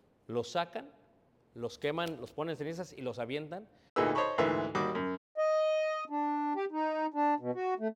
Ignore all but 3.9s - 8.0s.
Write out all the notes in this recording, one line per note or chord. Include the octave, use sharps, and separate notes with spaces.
D2 A#2 D#4 G#4 B4 E6
C5 C#5 D#5 A5 B5 C#6
D2 G#2 E3 A#3 B4 E5
D#2 G3 F#4 D6 D#6
F#2
D#5
D4
G4
D#4
D4
B2
F#4
A3